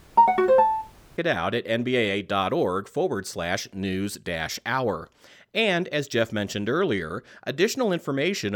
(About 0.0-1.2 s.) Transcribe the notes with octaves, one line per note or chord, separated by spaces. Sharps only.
A#5
F#5
F#4
C5
A5